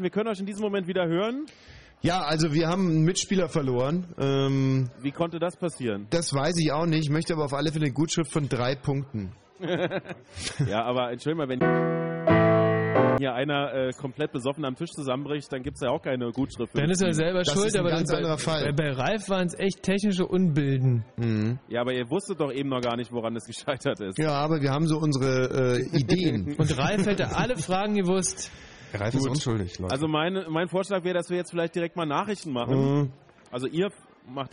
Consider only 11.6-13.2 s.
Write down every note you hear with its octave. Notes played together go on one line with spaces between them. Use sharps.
E3 B3 F#4
A2 E3 A3 E4
B2 A3 D4 G4 C5